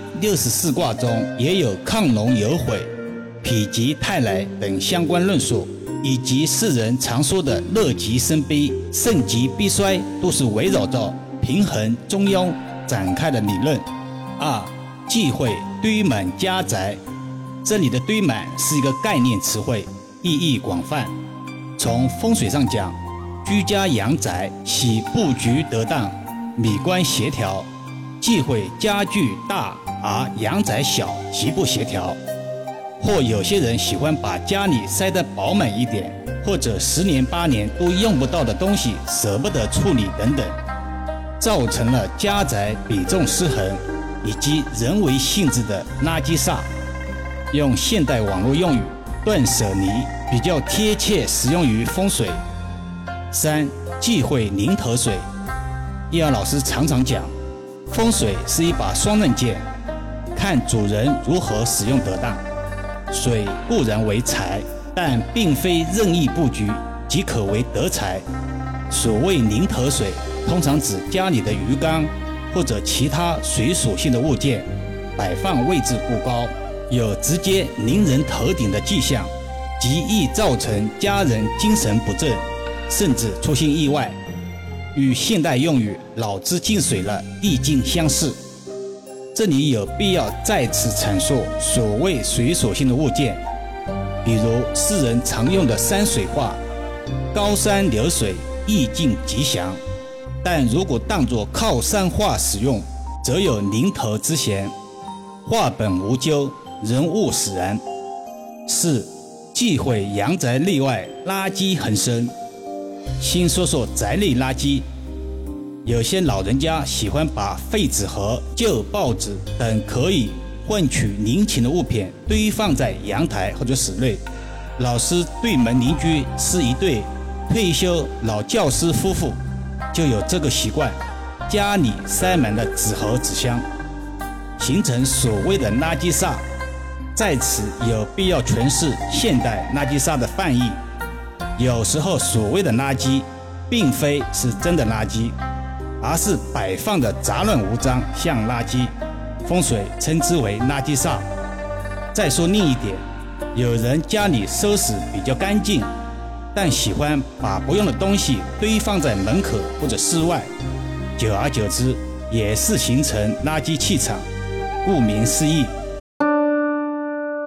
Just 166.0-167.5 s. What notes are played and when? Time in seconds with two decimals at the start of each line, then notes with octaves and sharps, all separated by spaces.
166.20 D4